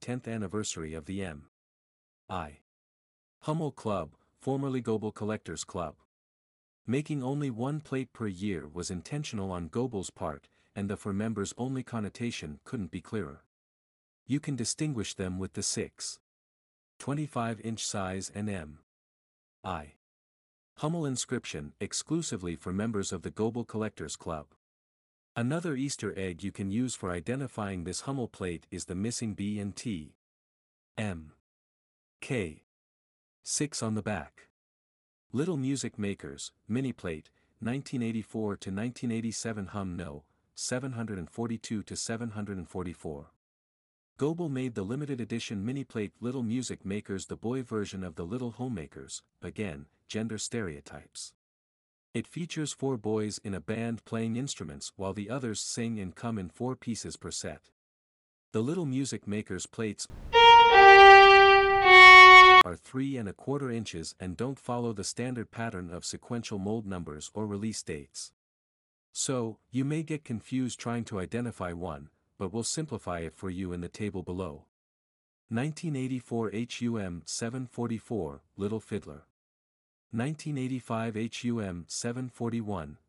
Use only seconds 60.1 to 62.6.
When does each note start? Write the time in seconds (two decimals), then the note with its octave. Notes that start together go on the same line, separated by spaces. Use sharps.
60.34 A#4
60.72 G4
61.84 F#4